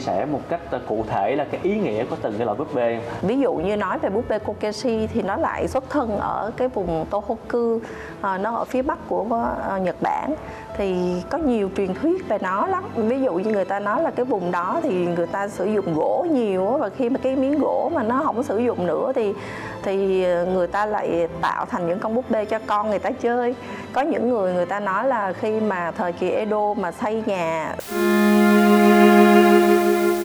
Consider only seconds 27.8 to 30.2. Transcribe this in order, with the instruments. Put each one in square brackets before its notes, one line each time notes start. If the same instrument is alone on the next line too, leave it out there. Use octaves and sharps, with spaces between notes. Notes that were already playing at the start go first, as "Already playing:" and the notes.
[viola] G#3 F4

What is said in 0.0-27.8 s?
sẻ một cách ờ, cụ thể là cái ý nghĩa của từng cái loại búp bê ví dụ như nói về búp bê Kokeshi thì nó lại xuất thân ở cái vùng Tohoku à, nó ở phía bắc của uh, Nhật Bản thì có nhiều truyền thuyết về nó lắm. Ví dụ như người ta nói là cái vùng đó thì người ta sử dụng gỗ nhiều và khi mà cái miếng gỗ mà nó không sử dụng nữa thì thì ờ, người ta lại tạo thành những con búp bê cho con người ta chơi. Có những người người ta nói là khi mà thời kỳ Edo mà xây nhà,